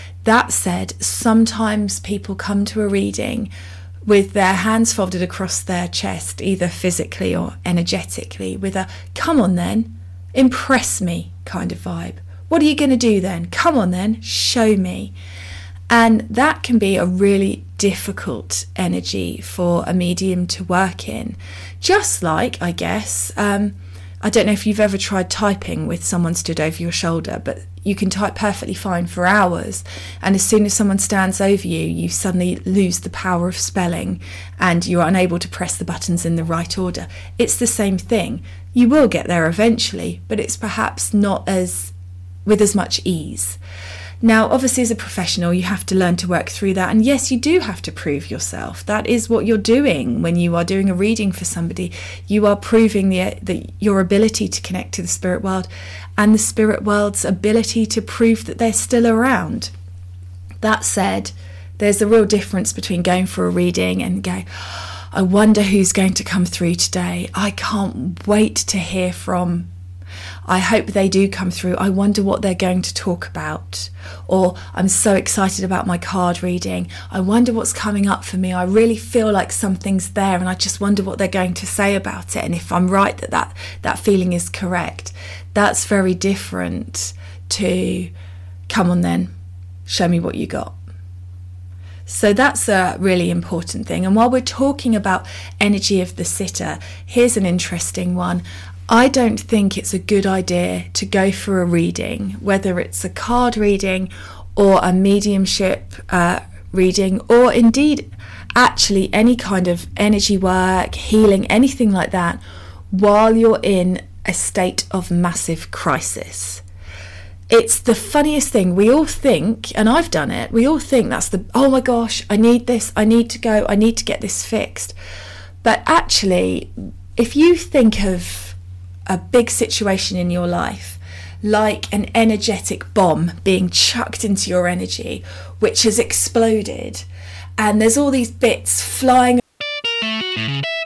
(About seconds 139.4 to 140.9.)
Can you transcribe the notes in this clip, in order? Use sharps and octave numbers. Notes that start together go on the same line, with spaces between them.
D5
A#4
A3
F#4
A2
C#3
E5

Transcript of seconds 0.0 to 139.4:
That said, sometimes people come to a reading with their hands folded across their chest, either physically or energetically, with a come on then, impress me kind of vibe. What are you going to do then? Come on then, show me. And that can be a really difficult energy for a medium to work in. Just like, I guess, um, I don't know if you've ever tried typing with someone stood over your shoulder, but you can type perfectly fine for hours. And as soon as someone stands over you, you suddenly lose the power of spelling and you're unable to press the buttons in the right order. It's the same thing. You will get there eventually, but it's perhaps not as with as much ease. Now, obviously, as a professional, you have to learn to work through that. And yes, you do have to prove yourself. That is what you're doing when you are doing a reading for somebody. You are proving the, the, your ability to connect to the spirit world and the spirit world's ability to prove that they're still around. That said, there's a real difference between going for a reading and going, I wonder who's going to come through today. I can't wait to hear from I hope they do come through. I wonder what they're going to talk about. Or I'm so excited about my card reading. I wonder what's coming up for me. I really feel like something's there and I just wonder what they're going to say about it and if I'm right that that, that feeling is correct. That's very different to come on then, show me what you got. So that's a really important thing. And while we're talking about energy of the sitter, here's an interesting one. I don't think it's a good idea to go for a reading, whether it's a card reading or a mediumship uh, reading, or indeed actually any kind of energy work, healing, anything like that, while you're in a state of massive crisis. It's the funniest thing. We all think, and I've done it, we all think that's the, oh my gosh, I need this, I need to go, I need to get this fixed. But actually, if you think of a big situation in your life, like an energetic bomb being chucked into your energy, which has exploded, and there's all these bits flying